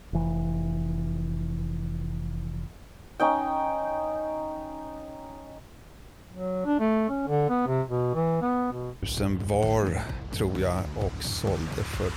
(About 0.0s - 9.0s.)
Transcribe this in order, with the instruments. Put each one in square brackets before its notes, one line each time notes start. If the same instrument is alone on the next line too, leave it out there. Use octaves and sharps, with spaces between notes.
[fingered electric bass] F1 E3
[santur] C#4 D#4 G5
[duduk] F#3
D4
A3
C#4
D3
B3
C3
B2
E3
B3
B2